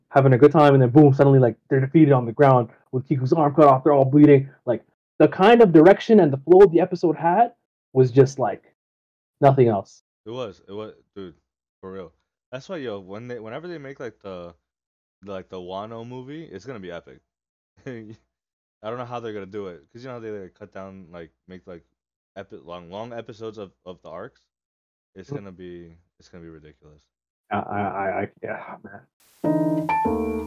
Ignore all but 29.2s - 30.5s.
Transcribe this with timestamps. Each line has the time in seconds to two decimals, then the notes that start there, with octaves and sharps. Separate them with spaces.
29.44 D3 E3 D#4
29.89 A5 D7
30.05 D#2 A3